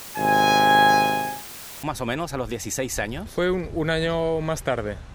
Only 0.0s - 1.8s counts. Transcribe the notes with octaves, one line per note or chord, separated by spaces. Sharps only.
G#1 C3 G#5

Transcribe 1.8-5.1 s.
Más o menos a los 16 años. Fue un, un año más tarde,